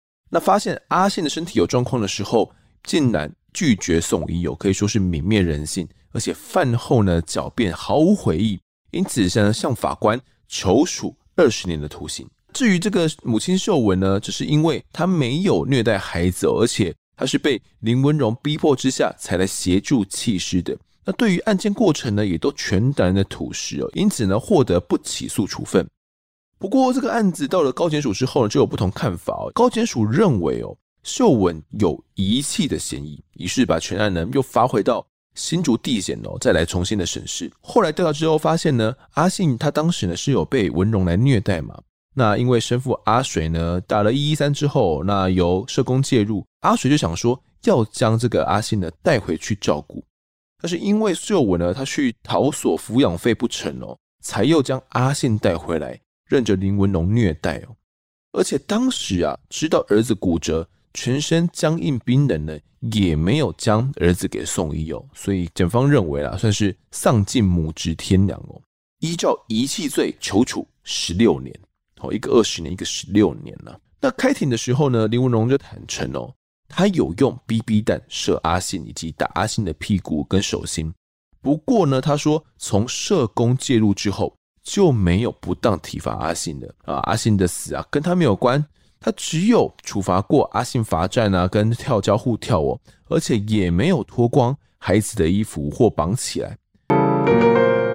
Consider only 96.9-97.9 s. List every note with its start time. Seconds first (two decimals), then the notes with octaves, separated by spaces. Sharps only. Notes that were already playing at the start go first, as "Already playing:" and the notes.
Already playing: C#3 E3 G3 A4
97.27 A#2 F#3 A#4
97.41 A#4
97.55 C5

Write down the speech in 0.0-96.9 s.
那发现阿信的身体有状况的时候，竟然拒绝送医哦，可以说是泯灭人性，而且饭后呢狡辩毫无悔意，因此呢向法官求处二十年的徒刑。至于这个母亲秀文呢，只是因为她没有虐待孩子，而且她是被林文荣逼迫之下才来协助弃尸的。那对于案件过程呢，也都全然的吐实哦，因此呢，获得不起诉处分。不过这个案子到了高检署之后呢，就有不同看法哦。高检署认为哦，秀文有遗弃的嫌疑，于是把全案呢又发回到新竹地检哦，再来重新的审视。后来调查之后发现呢，阿信他当时呢是有被文荣来虐待嘛。那因为生父阿水呢打了一一三之后，那由社工介入，阿水就想说要将这个阿信呢带回去照顾。但是因为秀文呢，他去讨索抚养费不成哦，才又将阿信带回来，任着林文龙虐待哦。而且当时啊，知道儿子骨折，全身僵硬冰冷呢，也没有将儿子给送医哦。所以检方认为啊，算是丧尽母职天良哦。依照遗弃罪求处十六年，哦，一个二十年，一个十六年了。那开庭的时候呢，林文龙就坦承哦。他有用 BB 弹射阿信以及打阿信的屁股跟手心，不过呢，他说从社工介入之后就没有不当体罚阿信的啊，阿信的死啊跟他没有关，他只有处罚过阿信罚站啊跟跳交互跳哦，而且也没有脱光孩子的衣服或绑起来。